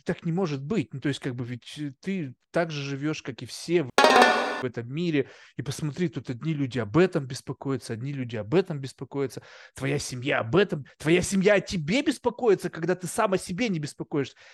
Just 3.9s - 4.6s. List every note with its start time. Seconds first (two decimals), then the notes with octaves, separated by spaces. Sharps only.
3.98 C#4
4.04 D#4
4.10 C4
4.16 B3
4.22 D4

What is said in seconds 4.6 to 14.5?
этом мире. И посмотри, тут одни люди об этом беспокоятся, одни люди об этом беспокоятся. Твоя семья об этом. Твоя семья о тебе беспокоится, когда ты сам о себе не беспокоишься.